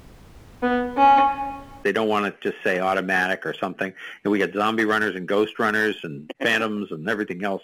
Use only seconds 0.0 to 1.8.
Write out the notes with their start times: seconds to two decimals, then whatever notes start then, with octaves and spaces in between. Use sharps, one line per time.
0.63 B3
0.98 C#4